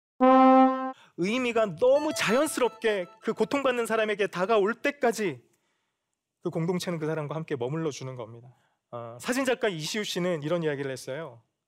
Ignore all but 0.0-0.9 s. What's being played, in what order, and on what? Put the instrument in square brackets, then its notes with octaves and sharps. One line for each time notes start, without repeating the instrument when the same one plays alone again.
[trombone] C4